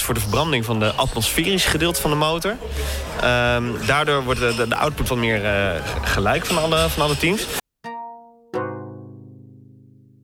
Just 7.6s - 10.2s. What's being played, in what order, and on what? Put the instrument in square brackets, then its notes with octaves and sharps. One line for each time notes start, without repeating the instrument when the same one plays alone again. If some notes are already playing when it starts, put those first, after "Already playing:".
[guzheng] A#3 A#5
[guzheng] G#2 C3 [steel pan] F#4 B4 C5